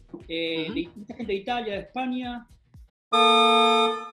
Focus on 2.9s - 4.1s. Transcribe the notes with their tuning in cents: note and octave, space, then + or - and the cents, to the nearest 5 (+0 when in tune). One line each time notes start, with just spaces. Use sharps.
A#3 +0 A4 +0 D#6 -35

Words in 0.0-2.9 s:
eh, de- mucha gente de Italia, de España.